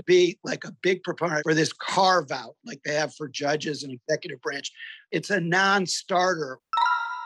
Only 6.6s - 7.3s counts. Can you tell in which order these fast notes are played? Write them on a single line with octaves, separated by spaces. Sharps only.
E6 A#5 B5 F6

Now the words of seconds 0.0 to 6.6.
be like a big proponent for this carve out, like they have for judges and executive branch. It's a non starter